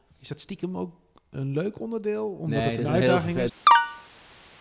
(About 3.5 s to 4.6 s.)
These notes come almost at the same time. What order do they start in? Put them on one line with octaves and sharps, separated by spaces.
D6 A#5 F#6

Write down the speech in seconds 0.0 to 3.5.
Is dat stiekem ook een leuk onderdeel? Omdat nee, het een dat uitdaging is?